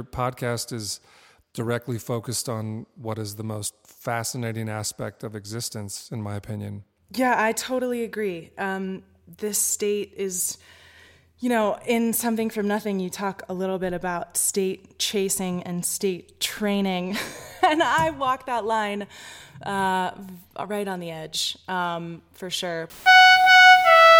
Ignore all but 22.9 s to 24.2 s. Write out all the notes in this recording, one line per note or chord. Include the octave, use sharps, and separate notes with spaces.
F#5
F#5
E5